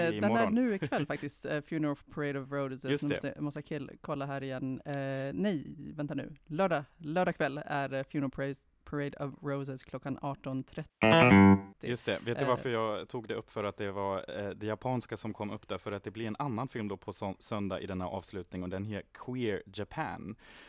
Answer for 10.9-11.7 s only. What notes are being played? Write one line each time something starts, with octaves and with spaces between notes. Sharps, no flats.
A2
E3
B2
G2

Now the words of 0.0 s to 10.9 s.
är Eh, den imorgon. är nu ikväll faktiskt, eh, Funeral Parade of Roses. Just det. Måste, måste jag kill, kolla här igen. Eh, nej, vänta nu. Lördag, lördag kväll är eh, Funeral Parade, Parade of Roses klockan 18.30.